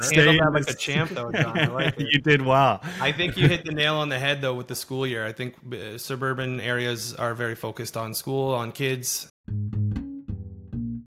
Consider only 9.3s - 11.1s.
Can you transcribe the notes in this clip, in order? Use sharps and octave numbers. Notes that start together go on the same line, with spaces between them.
G#2
G#2
D#3 C#4
E2 G2
A#1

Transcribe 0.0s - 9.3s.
Stay- Handled that like a champ, though, John. I like you did well. I think you hit the nail on the head though with the school year. I think uh, suburban areas are very focused on school, on kids.